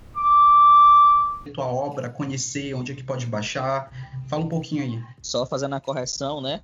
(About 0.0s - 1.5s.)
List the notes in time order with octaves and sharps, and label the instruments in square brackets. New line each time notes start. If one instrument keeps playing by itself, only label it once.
[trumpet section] D6